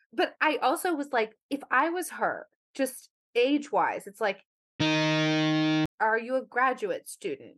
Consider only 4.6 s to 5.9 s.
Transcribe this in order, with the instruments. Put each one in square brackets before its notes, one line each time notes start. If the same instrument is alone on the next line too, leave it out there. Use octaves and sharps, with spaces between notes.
[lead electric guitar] D#3 D#4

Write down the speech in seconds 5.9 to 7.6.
are you a graduate student?